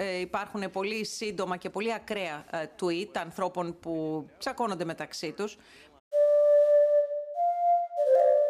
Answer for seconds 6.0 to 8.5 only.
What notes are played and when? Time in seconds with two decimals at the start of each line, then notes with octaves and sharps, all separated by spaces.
6.13 D5
7.35 F5
7.97 D5
8.06 C5
8.15 F5
8.20 D5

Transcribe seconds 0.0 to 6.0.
υπάρχουν πολύ σύντομα και πολύ ακραία tweet ανθρώπων που τσακώνονται μεταξύ τους.